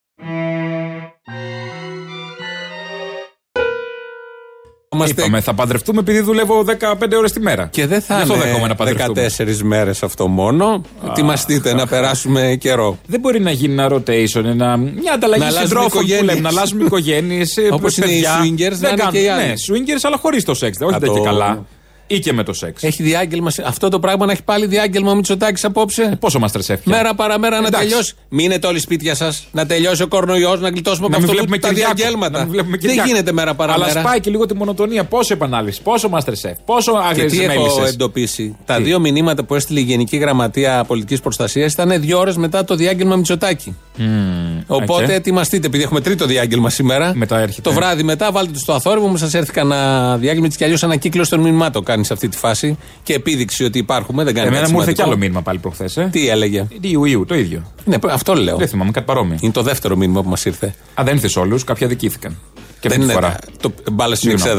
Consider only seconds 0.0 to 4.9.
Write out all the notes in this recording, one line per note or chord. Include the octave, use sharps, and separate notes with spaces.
E3
A#2 F#4 C5 G5 A#5 B5 C7
E3
B4 D6 F6
F3 C5 D#5 A5 F#6 B6
G4 C#5 D#5 A#5
A#4 B4